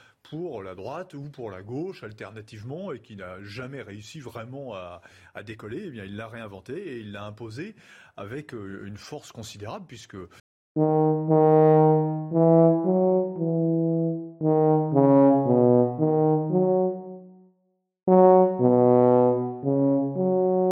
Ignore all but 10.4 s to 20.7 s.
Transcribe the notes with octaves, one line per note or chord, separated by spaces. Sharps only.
D#3
D#3
E3
F#3
E3
D#3
C#3
B2
D#3
F#3
F#3
B2
C#3
F#3